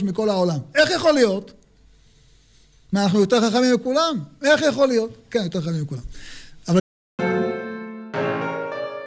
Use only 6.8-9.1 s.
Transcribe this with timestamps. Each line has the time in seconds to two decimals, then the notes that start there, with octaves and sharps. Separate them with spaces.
7.19 F#3 F4 A4 C5
7.37 A3
8.14 A1 C3 G#4 C#5
8.41 A#4
8.72 D5